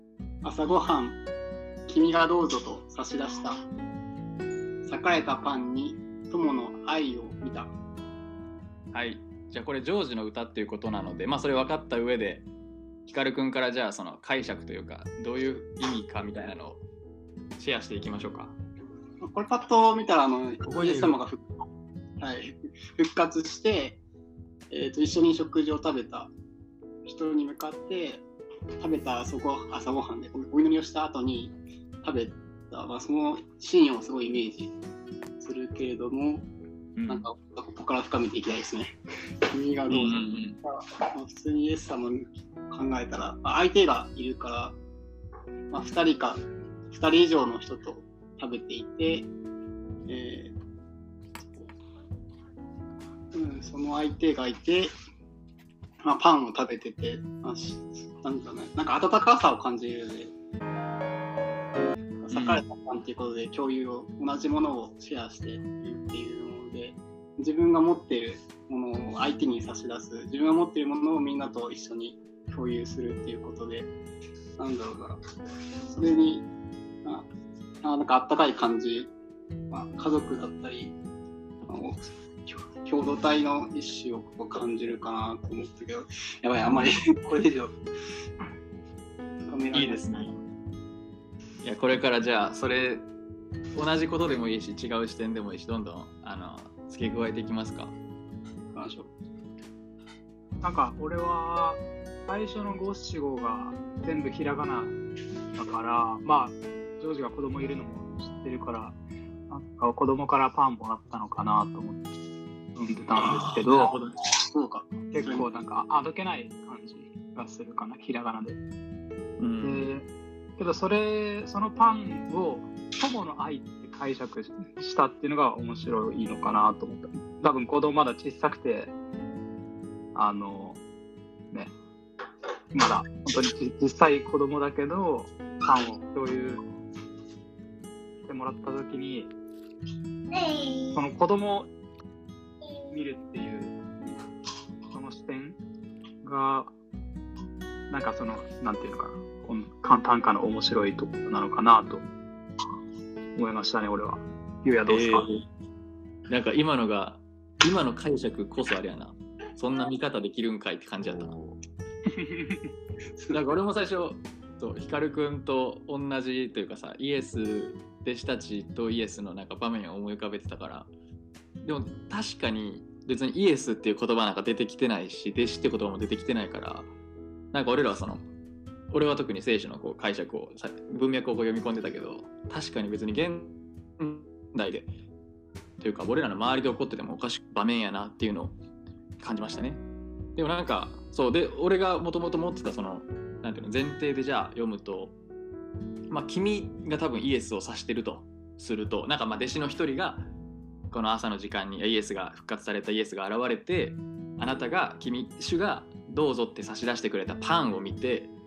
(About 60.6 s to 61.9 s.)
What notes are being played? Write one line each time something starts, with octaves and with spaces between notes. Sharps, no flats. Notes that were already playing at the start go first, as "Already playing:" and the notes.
Already playing: F2 D#3 G#3 D#4
F5
C#5
C#5
C#3 G#3 C4 F4 D#5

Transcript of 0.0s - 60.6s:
朝ごはん、君がどうぞと差し出した、裂かれたパンに友の愛を見た。はい。じゃあ、これ、ジョージの歌っていうことなので、まあ、それ分かった上で、ヒカルくんからじゃあ、その解釈というか、どういう意味かみたいなのをシェアしていきましょうか。これパッと見たら、あの、ここにい様が復,、はい、復活して、えーと、一緒に食事を食べた人に向かって、食べた朝ご朝ごはんでおお祈りをした後に食べた、まあ、そのシーンをすごいイメージするけれども、うん。なんかここから深めていきたいですね。君がうんどうぞ、うん。まあ、普通にイエス様考 えたら、まあ、相手がいるから、まあ、2人か 2人以上の人と 食べていて、えーうん、その相手がいて、まあ、パンを食べてて、まあ、しなんだろうね、なんか温かさを感じるので、